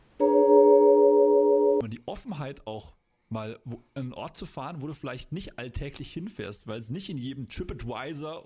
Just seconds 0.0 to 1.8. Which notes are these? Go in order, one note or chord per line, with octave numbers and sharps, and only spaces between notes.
D4 G#4 B4 C#5 A#5